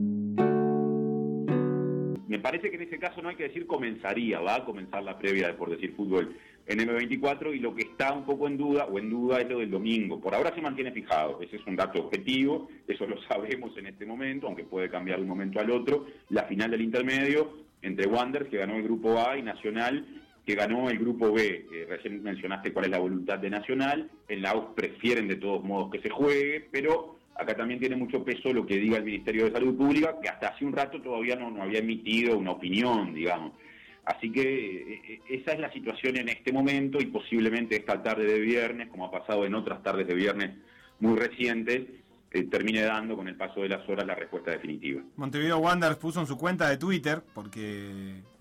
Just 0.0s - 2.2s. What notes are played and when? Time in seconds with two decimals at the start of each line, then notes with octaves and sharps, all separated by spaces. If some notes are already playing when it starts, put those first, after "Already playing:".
Already playing: G#2 G#3 D4
0.38 D3 A3 D4 F#4
1.48 D3 F#3 B3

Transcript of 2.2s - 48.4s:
Me parece que en ese caso no hay que decir comenzaría, va a comenzar la previa de por decir fútbol en M24 y lo que está un poco en duda o en duda es lo del domingo. Por ahora se mantiene fijado, ese es un dato objetivo, eso lo sabemos en este momento, aunque puede cambiar de un momento al otro. La final del intermedio entre Wanderers, que ganó el grupo A, y Nacional, que ganó el grupo B. Eh, recién mencionaste cuál es la voluntad de Nacional. En la UF prefieren de todos modos que se juegue, pero acá también tiene mucho peso lo que diga el Ministerio de Salud Pública, que hasta hace un rato todavía no había emitido una opinión, digamos. Así que eh, eh, esa es la situación en este momento y posiblemente esta tarde de viernes, como ha pasado en otras tardes de viernes muy recientes, eh, termine dando con el paso de las horas la respuesta definitiva. Montevideo Wanderers puso en su cuenta de Twitter, porque